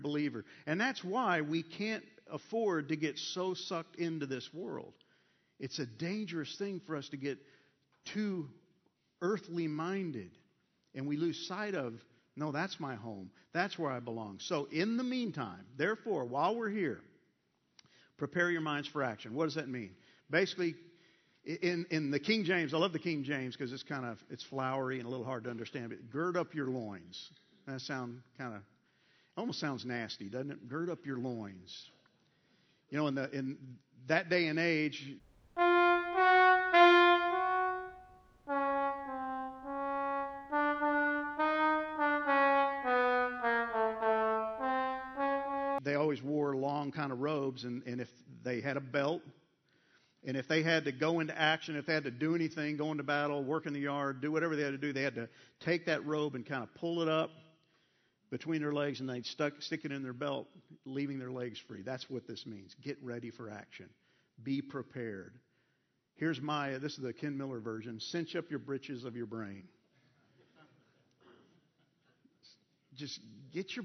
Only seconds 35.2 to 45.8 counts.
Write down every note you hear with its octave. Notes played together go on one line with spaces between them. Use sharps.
F4
F#4
F4
F#4
C#4
C4
C#4
D4
D4
D#4
D4
C#4
B3
A#3
A3
A3
C4
C#4
C#4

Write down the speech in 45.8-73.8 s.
they always wore long kind of robes, and, and if they had a belt, and if they had to go into action, if they had to do anything, go into battle, work in the yard, do whatever they had to do, they had to take that robe and kind of pull it up between their legs and they'd stuck, stick it in their belt, leaving their legs free. That's what this means. Get ready for action. Be prepared. Here's my, this is the Ken Miller version cinch up your britches of your brain. Just get your